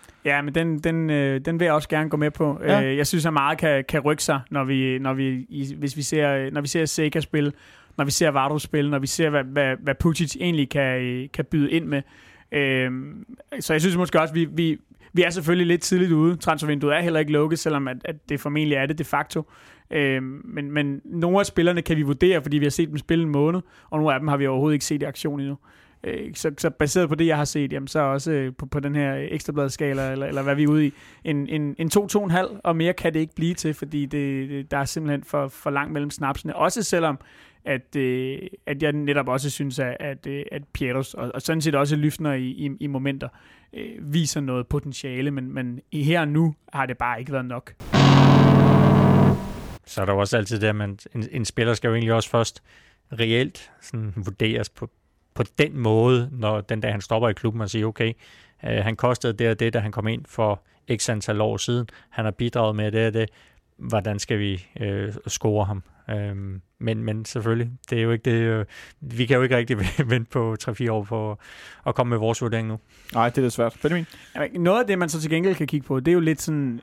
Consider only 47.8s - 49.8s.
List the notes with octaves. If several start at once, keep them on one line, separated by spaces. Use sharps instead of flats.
G2 C#3